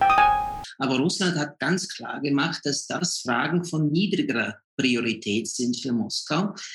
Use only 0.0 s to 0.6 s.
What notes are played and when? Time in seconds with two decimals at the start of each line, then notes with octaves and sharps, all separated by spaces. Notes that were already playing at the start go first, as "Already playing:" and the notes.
0.01 G5
0.10 D#6
0.18 G#5